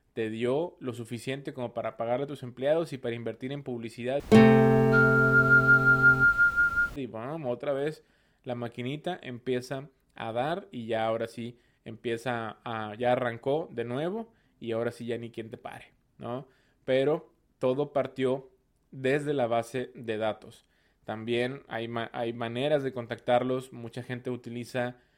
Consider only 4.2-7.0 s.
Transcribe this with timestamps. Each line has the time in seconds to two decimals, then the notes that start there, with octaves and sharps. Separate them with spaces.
4.32 C3 A3
4.92 F6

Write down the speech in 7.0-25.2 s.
y vamos, otra vez la maquinita empieza a dar y ya ahora sí empieza a, ya arrancó de nuevo y ahora sí ya ni quien te pare, ¿no? Pero todo partió desde la base de datos. También hay, hay maneras de contactarlos, mucha gente utiliza